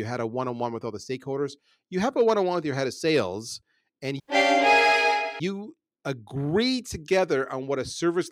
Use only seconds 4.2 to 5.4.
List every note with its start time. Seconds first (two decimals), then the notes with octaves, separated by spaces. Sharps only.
4.31 C#4 D4 G4 F5
4.60 G#4 A#4 E5 G#5